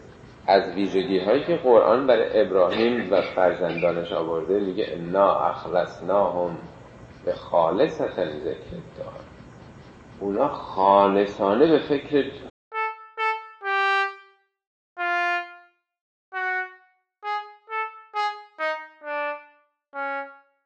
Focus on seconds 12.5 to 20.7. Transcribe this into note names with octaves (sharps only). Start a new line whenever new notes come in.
A4
A4
G4
F4
F#4
G#4
A4
G#4
D#4
D4
C#4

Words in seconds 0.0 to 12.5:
از ویژگی هایی که قرآن برای ابراهیم و فرزندانش آورده میگه انا اخلصناهم به خالصتا ذکر دار اونا خالصانه به فکر